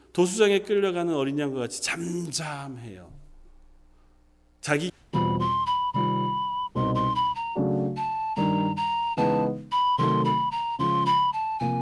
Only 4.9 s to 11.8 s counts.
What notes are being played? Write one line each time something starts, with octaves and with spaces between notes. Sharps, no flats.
E2 B2 G3 C4 F4 B5
C6
B5
C3 D#3 G3 C4 F4 B5
C2 B2 G3 C4 D#4 C6
C6
B5
A#5
C#3 F#3 A3 D4 F#4
A5
G2 D#3 G3 A#5
A#5
C#3 E3 G#3 B3 D#4 A5
B5
C3 D#3 F#3 A3 C6
B5
A#5
C#3 F3 G#3 C6
B5
A5
C3 F3 A#3 G#5